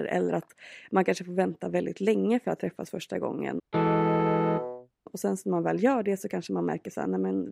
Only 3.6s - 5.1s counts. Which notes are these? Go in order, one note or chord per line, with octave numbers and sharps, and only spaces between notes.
B2 E3 G#3 A4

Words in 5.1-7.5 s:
Och sen när man väl gör det så kanske man märker så här, nej men